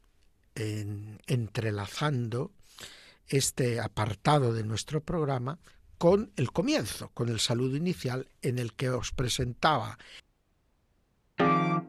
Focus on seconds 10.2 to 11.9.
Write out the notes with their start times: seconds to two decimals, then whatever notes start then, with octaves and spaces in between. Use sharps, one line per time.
11.40 D#3 F3 C4 G#4 D5 D6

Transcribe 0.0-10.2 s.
entrelazando este apartado de nuestro programa con el comienzo, con el saludo inicial en el que os presentaba